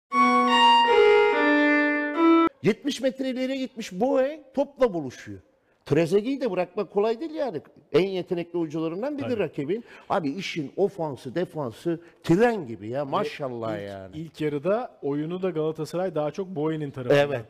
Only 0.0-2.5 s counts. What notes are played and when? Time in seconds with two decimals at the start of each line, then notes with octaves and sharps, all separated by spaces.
0.12 B3 C#6
0.50 A#5
0.87 G#4 A#4
1.35 D4
2.15 E4